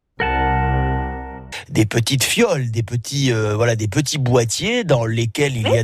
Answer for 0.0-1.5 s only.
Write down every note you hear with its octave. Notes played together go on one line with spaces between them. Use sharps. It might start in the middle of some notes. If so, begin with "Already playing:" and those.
C2 A#4 F#5 A5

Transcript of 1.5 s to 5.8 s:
des petites fioles, des petits euh, voilà des petits boîtiers dans lesquels il y a